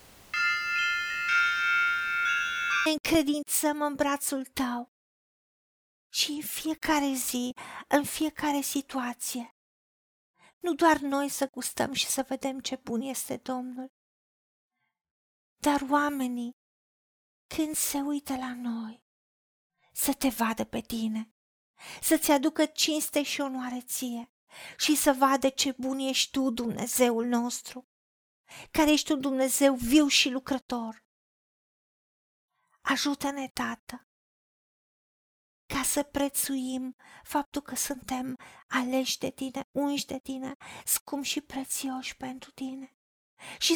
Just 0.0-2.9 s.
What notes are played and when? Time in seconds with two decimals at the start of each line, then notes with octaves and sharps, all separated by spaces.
0.34 D#6 F6 A6 C7 E7
0.76 D#7 G7
1.10 A#6
1.28 F6 G6 C#7 D7 E7 F7
2.25 F#6 G#6 E7 F7
2.70 D6 F#6 G6 D7 D#7